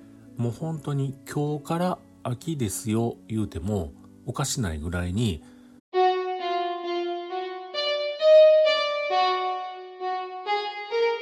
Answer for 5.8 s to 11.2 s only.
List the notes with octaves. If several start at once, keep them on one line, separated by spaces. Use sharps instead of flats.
F#4
F4
F4
F#4
D5
D#5
D5
F#4
F#4
G#4
A#4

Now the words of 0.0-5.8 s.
もう本当に今日から秋ですよ言うてもおかしないぐらいに